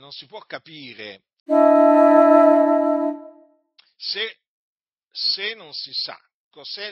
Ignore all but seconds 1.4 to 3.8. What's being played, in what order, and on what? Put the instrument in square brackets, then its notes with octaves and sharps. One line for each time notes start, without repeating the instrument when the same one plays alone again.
[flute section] D4 E4 D#5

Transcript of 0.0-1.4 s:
non si può capire